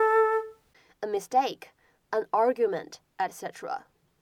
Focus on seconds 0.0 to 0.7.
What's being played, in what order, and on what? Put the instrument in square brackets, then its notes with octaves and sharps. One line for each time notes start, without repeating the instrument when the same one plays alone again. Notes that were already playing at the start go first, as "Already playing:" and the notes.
Already playing: [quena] A4